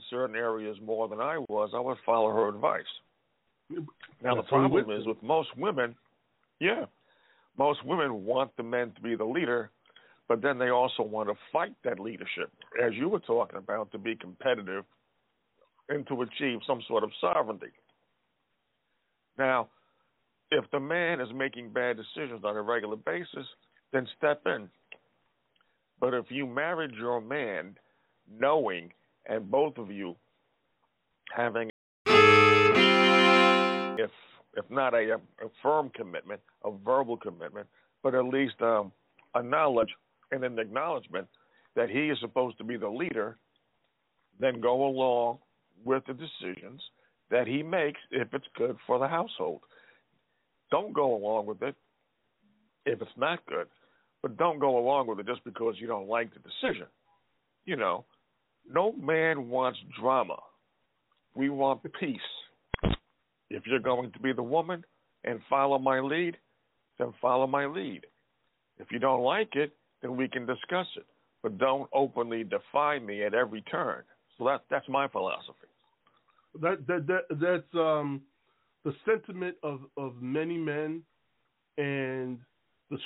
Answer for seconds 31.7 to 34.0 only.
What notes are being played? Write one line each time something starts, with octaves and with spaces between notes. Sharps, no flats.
G#2 G#4 A4
G3 C4 F4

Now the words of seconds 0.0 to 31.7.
certain areas more than I was, I would follow her advice. Now the problem is with most women, yeah, most women want the men to be the leader, but then they also want to fight that leadership, as you were talking about, to be competitive and to achieve some sort of sovereignty. Now, if the man is making bad decisions on a regular basis, then step in. But if you married your man knowing and both of you having,